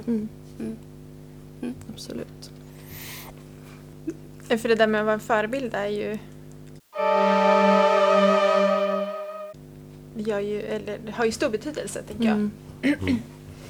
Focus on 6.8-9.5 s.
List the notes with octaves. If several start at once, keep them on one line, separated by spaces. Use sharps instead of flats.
G3 A4 D5 D#5